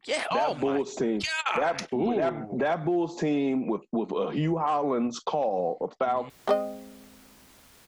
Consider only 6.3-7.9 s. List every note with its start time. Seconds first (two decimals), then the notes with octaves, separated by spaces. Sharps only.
6.47 G#3 C4 D#5